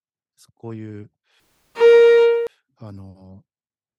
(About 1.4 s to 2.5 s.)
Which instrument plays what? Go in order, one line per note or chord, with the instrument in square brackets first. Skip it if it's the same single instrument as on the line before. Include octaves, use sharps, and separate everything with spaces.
[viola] A#4